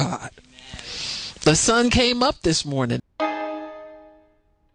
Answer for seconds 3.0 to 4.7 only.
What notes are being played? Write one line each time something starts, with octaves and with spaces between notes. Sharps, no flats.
D#4 G#4 A5